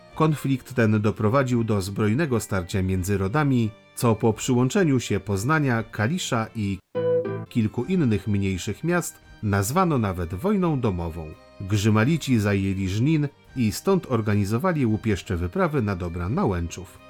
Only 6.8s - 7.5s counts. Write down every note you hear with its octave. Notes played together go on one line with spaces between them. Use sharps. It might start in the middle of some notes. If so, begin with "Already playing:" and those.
A2 E3 B4
A2 E3 G4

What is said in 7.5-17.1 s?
kilku innych mniejszych miast nazwano nawet wojną domową. Grzymalici zajęli Żnin i stąd organizowali łupieszcze wyprawy na dobra Nałęczów.